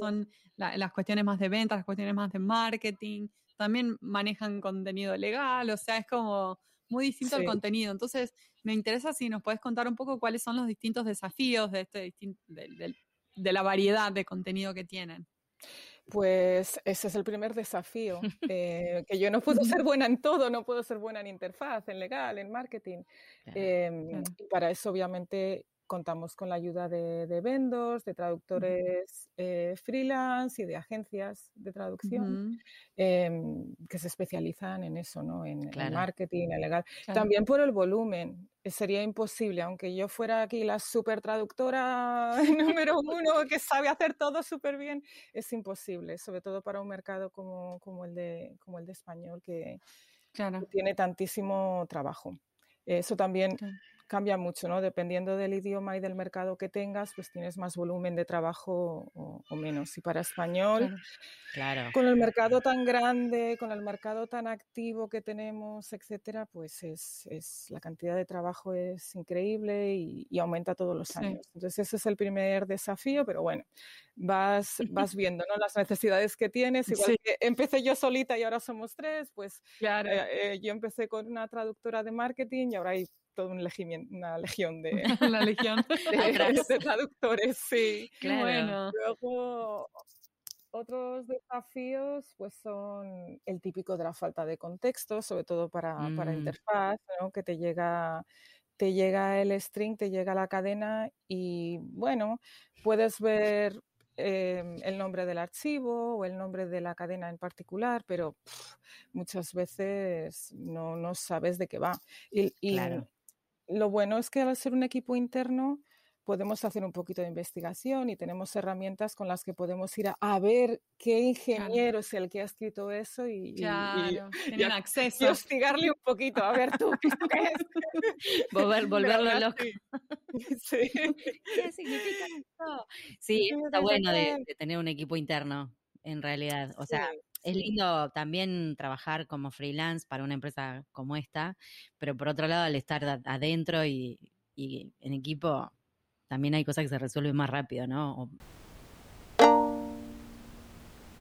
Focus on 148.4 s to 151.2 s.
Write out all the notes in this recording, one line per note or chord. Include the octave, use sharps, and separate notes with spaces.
A#3 D4 A#5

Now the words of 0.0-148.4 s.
son la- las cuestiones más de ventas, las cuestiones más de marketing, también manejan contenido legal, o sea, es como muy distinto el contenido. Entonces, me interesa si nos puedes contar un poco cuáles son los distintos desafíos de, este del- de la variedad de contenido que tienen. Pues ese es el primer desafío, eh, que yo no puedo ser buena en todo, no puedo ser buena en interfaz, en legal, en marketing. Claro. Eh, Claro. Y para eso, obviamente, contamos con la ayuda de, de vendors, de traductores eh, freelance y de agencias de traducción em, que se especializan en eso, ¿no? En, marketing, en legal. También por el volumen. Sería imposible, aunque yo fuera aquí la super traductora número uno que sabe hacer todo súper bien, es imposible, sobre todo para un mercado como, como, el, de, como el de español que, tiene tantísimo trabajo. Eso también cambia mucho, ¿no? Dependiendo del idioma y del mercado que tengas, pues tienes más volumen de trabajo o, menos. Y para español, claro. con el mercado tan grande, con el mercado tan activo que tenemos, etcétera, pues es, es la cantidad de trabajo es increíble y, aumenta todos los años. Entonces ese es el primer desafío, pero bueno, vas, vas viendo, ¿no? Las necesidades que tienes. Igual que empecé yo solita y ahora somos tres, pues claro. Eh, eh, yo empecé con una traductora de marketing y ahora hay toda una legión de, la legión de, traductores, sí. Bueno. Luego, otros desafíos pues son el típico de la falta de contexto, sobre todo para, para mm. interfaz, ¿no? que te llega te llega el string, te llega la cadena y bueno, puedes ver em, el nombre del archivo o el nombre de la cadena en particular, pero muchas veces no, no, sabes de qué va. Y, claro lo bueno es que al ser un equipo interno podemos hacer un poquito de investigación y tenemos herramientas con las que podemos ir a, ver qué ingeniero es el que ha escrito eso y, claro, y, acceso. y hostigarle un poquito. A ver tú, ¿qué es? volverlo loco. Sí. ¿Qué significa esto? Sí, está bueno de, tener un equipo interno, en realidad. O sea, es lindo también trabajar como freelance para una empresa como esta, pero por otro lado, al estar adentro y, en equipo, también hay cosas que se resuelven más rápido, ¿no?